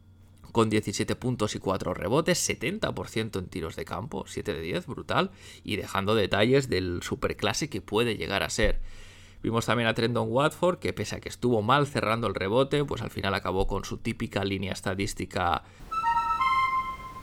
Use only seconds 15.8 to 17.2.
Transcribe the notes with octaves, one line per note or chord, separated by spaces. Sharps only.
E6
A#5
E6
E6
C6